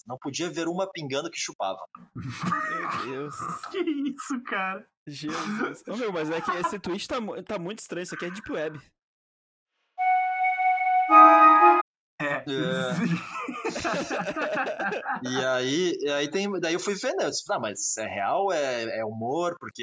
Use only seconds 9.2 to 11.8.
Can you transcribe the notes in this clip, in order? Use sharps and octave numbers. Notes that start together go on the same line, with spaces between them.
F#5
D#4 E4 G#5 D#6
F4 G#5